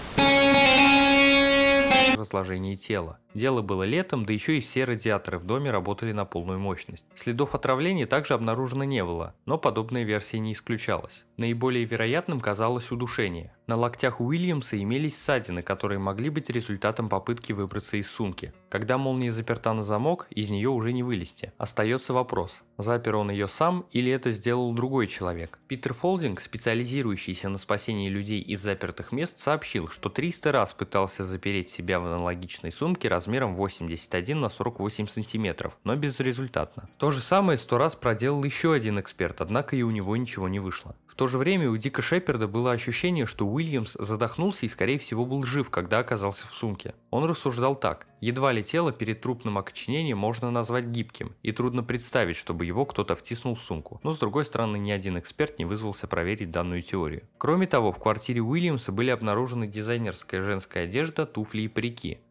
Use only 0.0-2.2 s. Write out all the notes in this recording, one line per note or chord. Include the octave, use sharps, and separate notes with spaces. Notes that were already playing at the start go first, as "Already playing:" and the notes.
C#4
C#4
C4
C#4
C4